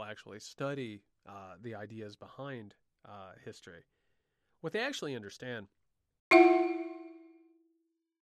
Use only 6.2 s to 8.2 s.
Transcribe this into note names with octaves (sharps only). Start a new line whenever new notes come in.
E4 F4 E5 F#5